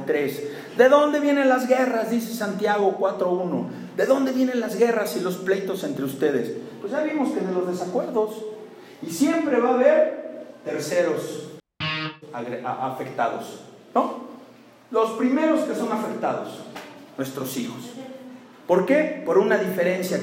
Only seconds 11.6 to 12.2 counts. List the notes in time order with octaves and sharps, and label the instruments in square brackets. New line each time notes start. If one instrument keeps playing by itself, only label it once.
[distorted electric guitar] D#3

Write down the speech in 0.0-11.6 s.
3. ¿De dónde vienen las guerras? Dice Santiago 4.1. ¿De dónde vienen las guerras y los pleitos entre ustedes? Pues ya vimos que de los desacuerdos. Y siempre va a haber terceros